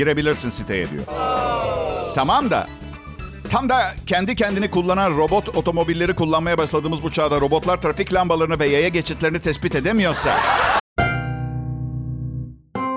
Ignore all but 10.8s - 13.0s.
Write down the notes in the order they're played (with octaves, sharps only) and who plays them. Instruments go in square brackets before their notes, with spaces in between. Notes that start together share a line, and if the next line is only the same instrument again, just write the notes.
[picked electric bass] C2 B2 D#3 [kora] F5 G5
[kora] C4